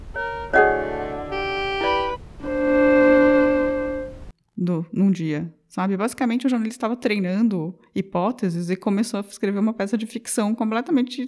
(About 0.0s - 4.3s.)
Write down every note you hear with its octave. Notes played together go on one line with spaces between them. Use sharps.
A#4 C#5
D3 A3 E4 F#4 G#4 C#5 D#5 F#5
G4
E4 B4 D5
D4 C5